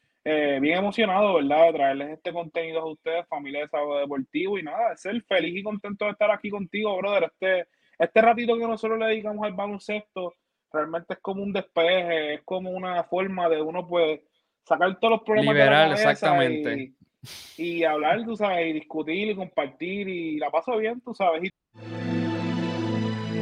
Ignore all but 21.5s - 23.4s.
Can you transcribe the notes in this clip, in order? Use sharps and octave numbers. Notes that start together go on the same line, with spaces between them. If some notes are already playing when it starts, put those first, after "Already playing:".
A2 F3 B3 E4 A5
B5
A2 E3 A3